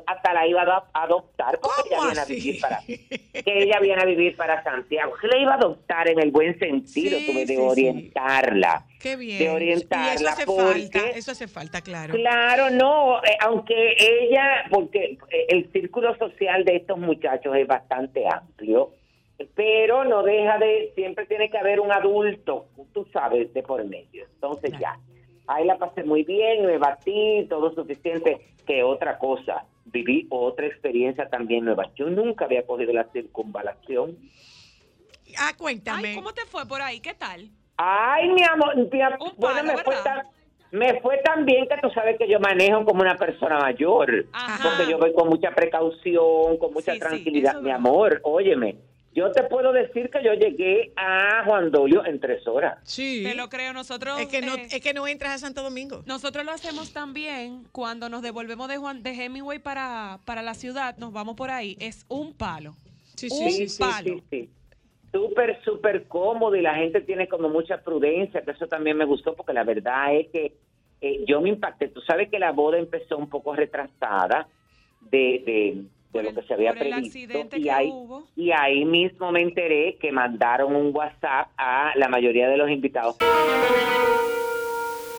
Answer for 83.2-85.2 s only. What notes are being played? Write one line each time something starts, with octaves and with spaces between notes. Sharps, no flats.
E4 A#4
D#4
C4
B3 B4
B3
B3
A#4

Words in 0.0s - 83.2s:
hasta la iba a ado- adoptar porque ella ¿Cómo viene a vivir para que ella viene a vivir para Santiago, que la iba a adoptar en el buen sentido, Sí, tuve de sí, sí. orientarla. Qué bien. De y eso orientarla hace porque- falta, eso hace falta, claro. Claro, no, eh, aunque ella, porque eh, el círculo social de estos muchachos es bastante amplio, pero no deja de, siempre tiene que haber un adulto, tú sabes, de por medio. Entonces ya, ahí la pasé muy bien, me batí, todo suficiente, que otra cosa, viví otra experiencia también nueva. Yo nunca había cogido la circunvalación. Ah, cuéntame. Ay, ¿cómo te fue por ahí? ¿Qué tal? Ay, mi amor, mi bueno, me fue, tan, me fue tan bien que tú sabes que yo manejo como una persona mayor, Ajá. porque yo voy con mucha precaución, con mucha Sí, tranquilidad. mi amor, óyeme, yo te puedo decir que yo llegué a Juan Dolio en tres horas. Sí. Te lo creo, nosotros. Es que, no, eh, es que no entras a Santo Domingo. Nosotros lo hacemos también cuando nos devolvemos de Juan de Hemingway para, para la ciudad, nos vamos por ahí, es un palo. Sí, un sí, sí. palo. sí, sí. Súper, súper cómodo y la gente tiene como mucha prudencia, que eso también me gustó porque la verdad es que eh, yo me impacté. Tú sabes que la boda empezó un poco retrasada de, de, de lo el- que se había previsto y ahí, hubo. y ahí mismo me enteré que mandaron un WhatsApp a la mayoría de los invitados